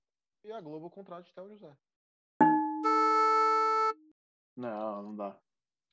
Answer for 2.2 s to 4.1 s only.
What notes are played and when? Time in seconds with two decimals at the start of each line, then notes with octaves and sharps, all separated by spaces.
2.41 D#4
2.84 A4